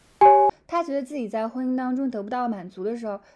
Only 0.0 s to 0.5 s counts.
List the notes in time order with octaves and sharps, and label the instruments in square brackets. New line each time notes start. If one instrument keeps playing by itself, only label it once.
[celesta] G4 C#5 G#5